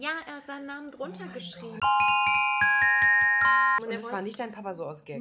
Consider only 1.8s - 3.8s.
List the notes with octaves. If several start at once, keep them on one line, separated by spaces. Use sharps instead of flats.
G#5 C6 F6 F7
D#7
F7
D7
D#7
G#6
A#6
A#6
A#6
C6 F6 A#6